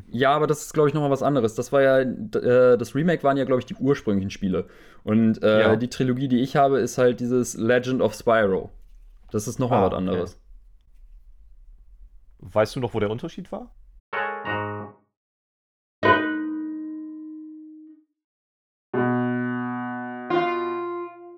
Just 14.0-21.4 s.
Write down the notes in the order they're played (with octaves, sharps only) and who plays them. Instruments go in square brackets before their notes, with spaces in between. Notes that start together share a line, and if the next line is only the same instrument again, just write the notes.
[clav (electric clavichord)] G#3 A4 A#4 C#5 F#5 G#5
G#2 F#4 A#5
[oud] D#4 B4
[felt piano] B2
[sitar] F4